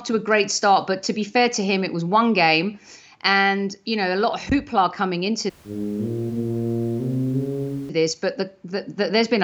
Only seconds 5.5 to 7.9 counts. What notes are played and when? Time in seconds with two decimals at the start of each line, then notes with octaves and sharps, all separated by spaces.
5.66 G#2
5.99 A#2
6.32 A#2
6.99 C3
7.33 C#3